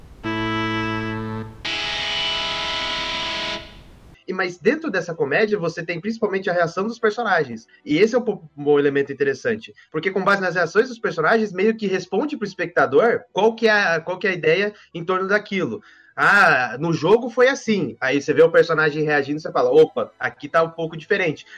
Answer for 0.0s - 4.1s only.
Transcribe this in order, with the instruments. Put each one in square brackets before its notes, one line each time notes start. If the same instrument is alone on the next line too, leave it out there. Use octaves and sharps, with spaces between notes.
[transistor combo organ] A2 [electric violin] E4
[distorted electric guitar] G#3 E4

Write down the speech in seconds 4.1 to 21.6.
E mas dentro dessa comédia você tem principalmente a reação dos personagens. E esse é o um elemento interessante, porque com base nas reações dos personagens meio que responde para o espectador qual que é a, qual que é a ideia em torno daquilo. Ah, no jogo foi assim. Aí você vê o personagem reagindo e você fala, opa, aqui tá um pouco diferente.